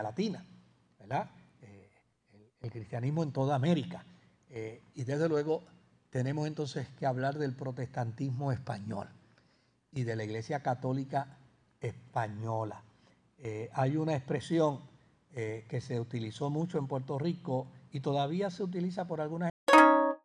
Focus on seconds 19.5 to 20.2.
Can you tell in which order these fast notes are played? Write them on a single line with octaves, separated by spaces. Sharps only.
C#5 D#4 C#4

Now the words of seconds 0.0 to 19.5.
Latina, ¿verdad? Eh, el, cristianismo en toda América. Eh, y desde luego tenemos entonces que hablar del protestantismo español y de la Iglesia Católica española. Eh, hay una expresión que se utilizó mucho en Puerto Rico y todavía se utiliza por alguna